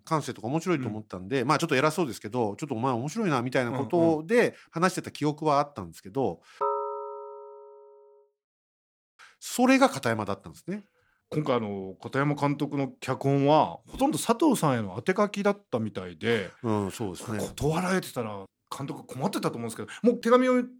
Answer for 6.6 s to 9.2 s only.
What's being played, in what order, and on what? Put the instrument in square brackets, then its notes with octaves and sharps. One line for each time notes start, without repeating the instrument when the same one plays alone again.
[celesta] G#4 C#5 A#5 B5 D#6 E6